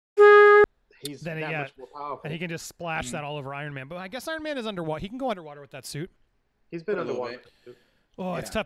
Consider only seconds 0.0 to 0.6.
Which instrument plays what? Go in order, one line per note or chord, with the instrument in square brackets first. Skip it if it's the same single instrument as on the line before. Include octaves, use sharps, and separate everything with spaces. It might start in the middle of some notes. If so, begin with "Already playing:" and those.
[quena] G#4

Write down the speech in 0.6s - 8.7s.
he's Then, that yeah, much more powerful. And he can just splash that all over Iron Man. But I guess Iron Man is underwater. He can go underwater with that suit. he's been underwater. Oh, it's tough.